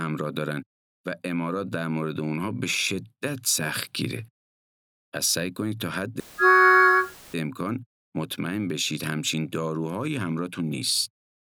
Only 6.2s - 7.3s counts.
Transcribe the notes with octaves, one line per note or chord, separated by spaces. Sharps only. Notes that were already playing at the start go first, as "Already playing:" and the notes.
F#4 D#6 F6 G#6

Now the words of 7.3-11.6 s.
امکان مطمئن بشید همچین داروهایی همراهتون نیست.